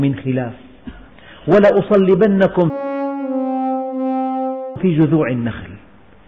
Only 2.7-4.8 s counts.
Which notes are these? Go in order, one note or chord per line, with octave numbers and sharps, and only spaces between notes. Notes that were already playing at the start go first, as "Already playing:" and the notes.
Already playing: C#4
C4
C4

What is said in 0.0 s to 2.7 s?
من خلاف ولأصلبنكم